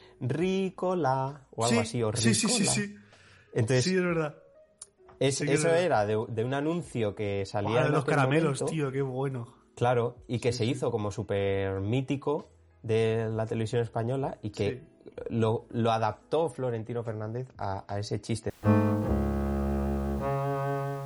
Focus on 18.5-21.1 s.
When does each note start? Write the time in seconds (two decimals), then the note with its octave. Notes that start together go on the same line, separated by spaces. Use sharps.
18.62 G#2 A3
19.02 C#2
20.21 C#3